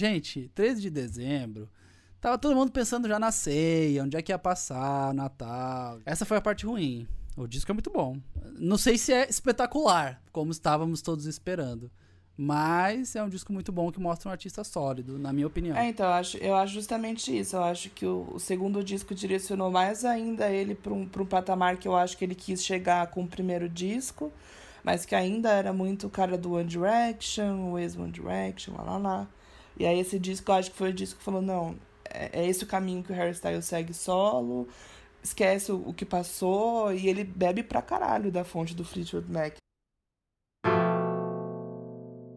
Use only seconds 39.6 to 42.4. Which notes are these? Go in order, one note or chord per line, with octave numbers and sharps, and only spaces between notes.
B2 F3 A3 G4